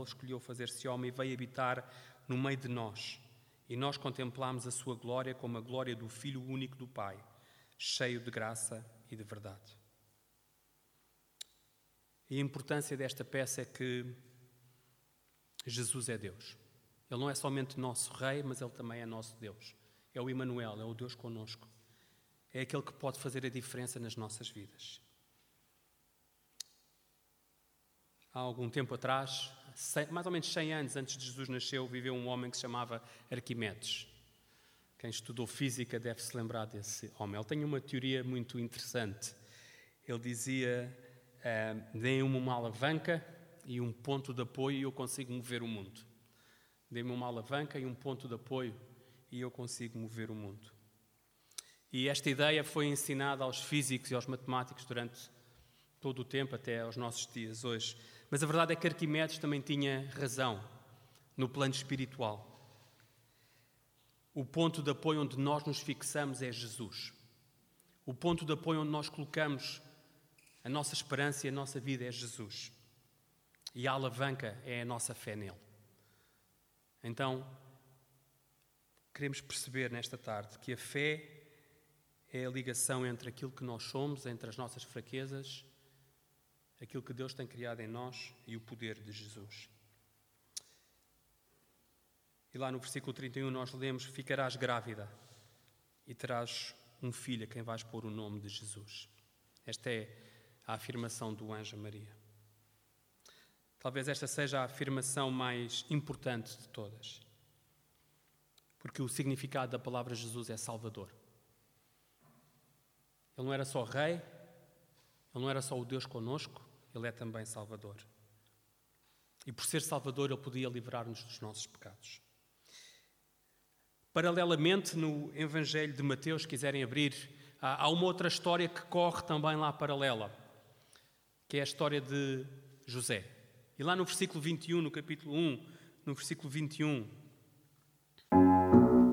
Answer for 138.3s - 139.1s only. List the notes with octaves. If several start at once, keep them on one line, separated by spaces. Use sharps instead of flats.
F#2
B1